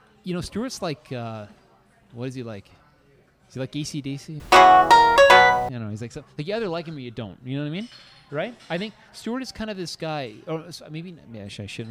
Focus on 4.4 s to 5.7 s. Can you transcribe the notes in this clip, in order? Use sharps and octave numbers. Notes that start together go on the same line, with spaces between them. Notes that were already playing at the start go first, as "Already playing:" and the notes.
C#3 E3 B3 F#4
A#4
C#5
B2 F#3 B3 B4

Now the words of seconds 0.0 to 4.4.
you know, Stuart's like, uh, what is he like? Is he like ACDC?